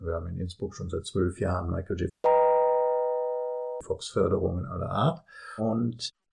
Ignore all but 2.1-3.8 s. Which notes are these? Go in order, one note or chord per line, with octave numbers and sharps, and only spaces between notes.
B4 D#5 G5 A#5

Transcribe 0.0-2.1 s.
Wir haben in Innsbruck schon seit zwölf Jahren Michael J.